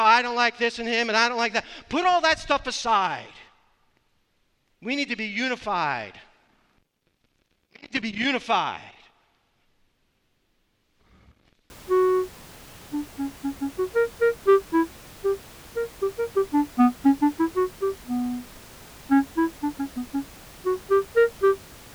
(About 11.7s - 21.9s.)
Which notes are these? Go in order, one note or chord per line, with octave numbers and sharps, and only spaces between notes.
F#4
D4
C#4
C#4
C#4
F#4
A#4
A#4
G4
E4
G4
A#4
G4
A#4
G4
D4
B3
C#4
D4
E4
F#4
G4
B3
C#4
E4
D4
C#4
B3
C#4
F#4
G4
A#4
G4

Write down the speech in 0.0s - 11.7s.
I don't like this and him and I don't like that. Put all that stuff aside. We need to be unified. We need to be unified.